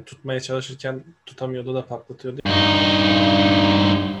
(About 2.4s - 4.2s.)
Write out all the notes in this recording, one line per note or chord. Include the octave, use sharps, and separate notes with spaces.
G2 D#4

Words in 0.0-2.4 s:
tutmaya çalışırken tutamıyordu da patlatıyordu